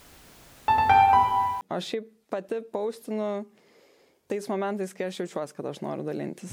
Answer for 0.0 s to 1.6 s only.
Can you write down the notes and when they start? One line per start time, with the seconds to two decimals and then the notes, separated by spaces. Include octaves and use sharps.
0.68 A5
0.78 A5
0.89 G5
1.13 B5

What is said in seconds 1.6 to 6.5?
Aš šiaip pati paustinu tais momentais, kai aš jaučiuosi, kad aš noriu dalintis.